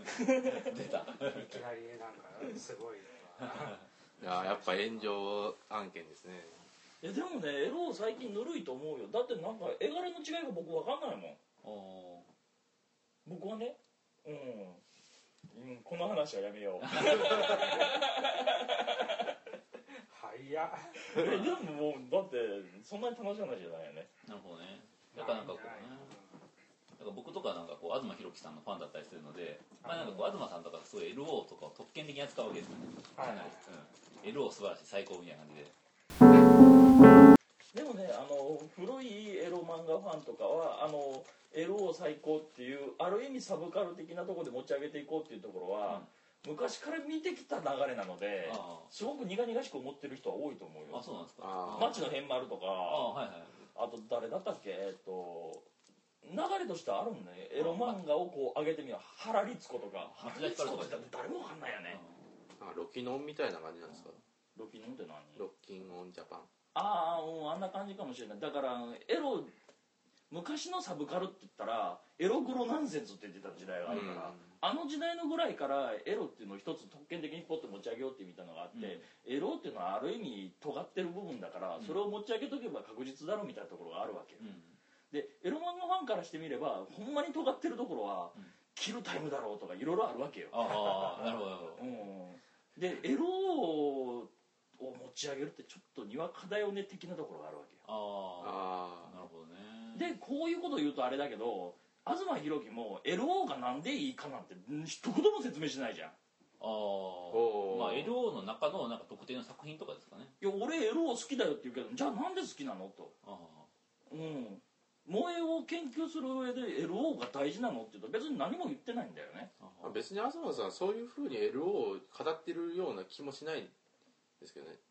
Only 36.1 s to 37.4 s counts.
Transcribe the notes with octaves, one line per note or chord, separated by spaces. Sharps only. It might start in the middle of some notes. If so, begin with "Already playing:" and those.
C#3 F#3 A3 B3
C4
C#3 F#3 A3 C4
C#4